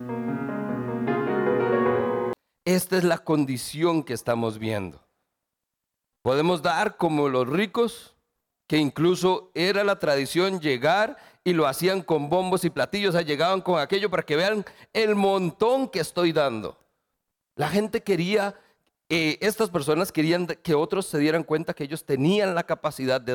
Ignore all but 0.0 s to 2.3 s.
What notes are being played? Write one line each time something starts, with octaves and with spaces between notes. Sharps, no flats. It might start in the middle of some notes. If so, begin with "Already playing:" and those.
Already playing: B2
A#3
C#3
G#3
B2
A#3
C#3 F4 G#4
G#3 F#4 A#4
B2 G#4 B4
F#4 A#4
A#3
A#4 C#5
A#2 G#4 B4
F#3 A#3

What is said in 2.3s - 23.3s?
esta es la condición que estamos viendo. Podemos dar como los ricos, que incluso era la tradición llegar y lo hacían con bombos y platillos, llegaban con aquello para que vean el montón que estoy dando. La gente quería, eh, estas personas querían que otros se dieran cuenta que ellos tenían la capacidad de